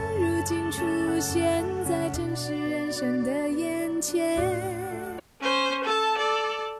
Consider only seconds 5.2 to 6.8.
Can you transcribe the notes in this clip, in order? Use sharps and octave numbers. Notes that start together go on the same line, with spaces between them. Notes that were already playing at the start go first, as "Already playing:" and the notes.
C#4 C5
A4 A5
A4 D5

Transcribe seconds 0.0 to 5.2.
如今出现在真实人生的眼前。